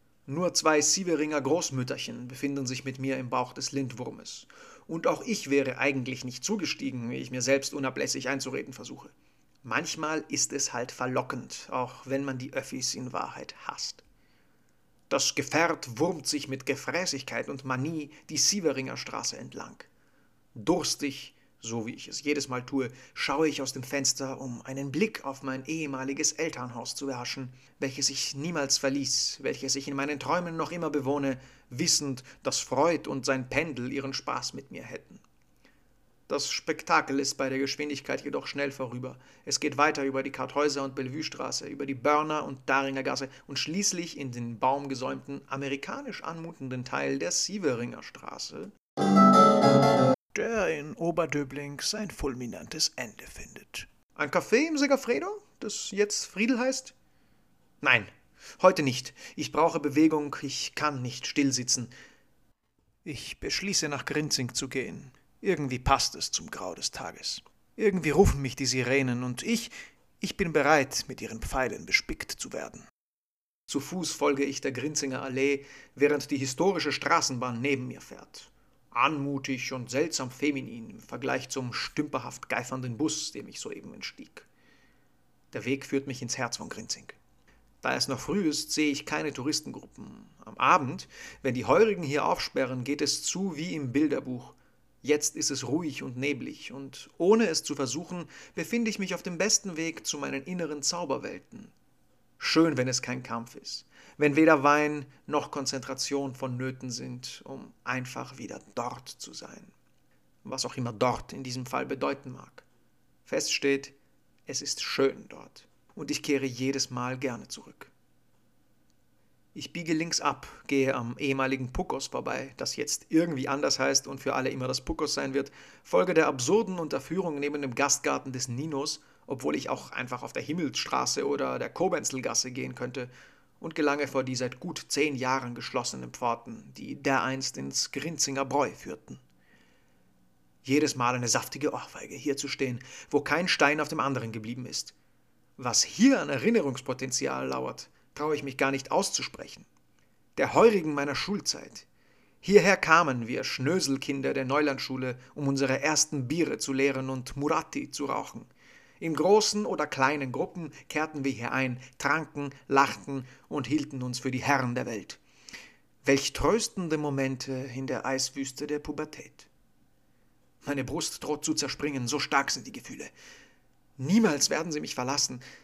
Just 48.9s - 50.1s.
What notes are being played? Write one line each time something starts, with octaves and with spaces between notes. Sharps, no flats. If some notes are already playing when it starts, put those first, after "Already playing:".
D2 G2 G4
E2 E5
F#3 G#3 A4 D#5
B1 C#3 A3 F5 G#5
F#3 A3 F5 A5
C3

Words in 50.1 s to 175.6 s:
der in Oberdöbling sein fulminantes Ende findet. Ein Café im Segafredo, das jetzt Friedel heißt? Nein, heute nicht. Ich brauche Bewegung, ich kann nicht stillsitzen. Ich beschließe, nach Grinzing zu gehen. Irgendwie passt es zum Grau des Tages. Irgendwie rufen mich die Sirenen und ich, ich bin bereit, mit ihren Pfeilen bespickt zu werden. Zu Fuß folge ich der Grinzinger Allee, während die historische Straßenbahn neben mir fährt anmutig und seltsam feminin im Vergleich zum stümperhaft geifernden Bus, dem ich soeben entstieg. Der Weg führt mich ins Herz von Grinzing. Da es noch früh ist, sehe ich keine Touristengruppen. Am Abend, wenn die Heurigen hier aufsperren, geht es zu wie im Bilderbuch. Jetzt ist es ruhig und neblig, und ohne es zu versuchen, befinde ich mich auf dem besten Weg zu meinen inneren Zauberwelten. Schön, wenn es kein Kampf ist wenn weder Wein noch Konzentration vonnöten sind, um einfach wieder dort zu sein. Was auch immer dort in diesem Fall bedeuten mag. Fest steht, es ist schön dort und ich kehre jedes Mal gerne zurück. Ich biege links ab, gehe am ehemaligen Pukos vorbei, das jetzt irgendwie anders heißt und für alle immer das Pukos sein wird, folge der absurden Unterführung neben dem Gastgarten des Ninos, obwohl ich auch einfach auf der Himmelsstraße oder der Kobenzelgasse gehen könnte und gelange vor die seit gut zehn Jahren geschlossenen Pforten, die dereinst ins Grinzinger Bräu führten. Jedes Mal eine saftige Ohrfeige, hier zu stehen, wo kein Stein auf dem anderen geblieben ist. Was hier an Erinnerungspotenzial lauert, traue ich mich gar nicht auszusprechen. Der Heurigen meiner Schulzeit. Hierher kamen wir Schnöselkinder der Neulandschule, um unsere ersten Biere zu leeren und Muratti zu rauchen. In großen oder kleinen Gruppen kehrten wir hier ein, tranken, lachten und hielten uns für die Herren der Welt. Welch tröstende Momente in der Eiswüste der Pubertät. Meine Brust droht zu zerspringen, so stark sind die Gefühle. Niemals werden sie mich verlassen.